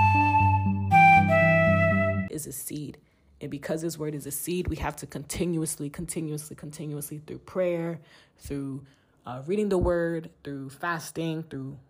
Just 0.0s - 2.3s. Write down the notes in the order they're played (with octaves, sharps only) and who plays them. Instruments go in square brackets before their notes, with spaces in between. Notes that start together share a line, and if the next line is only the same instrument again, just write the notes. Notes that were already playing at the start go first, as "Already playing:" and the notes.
Already playing: [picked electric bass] G2 [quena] A5
[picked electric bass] D4
G2
G3
[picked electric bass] E3 [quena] G5
[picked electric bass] G2
[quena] E5
[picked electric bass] E3
G2
G3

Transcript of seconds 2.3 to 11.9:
is a seed. And because his word is a seed, we have to continuously, continuously, continuously through prayer, through uh, reading the word, through fasting, through